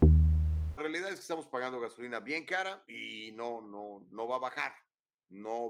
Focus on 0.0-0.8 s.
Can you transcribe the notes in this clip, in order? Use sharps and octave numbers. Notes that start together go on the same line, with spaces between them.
D#2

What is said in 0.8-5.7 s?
realidad es que estamos pagando gasolina bien cara y no, no, no va a bajar. No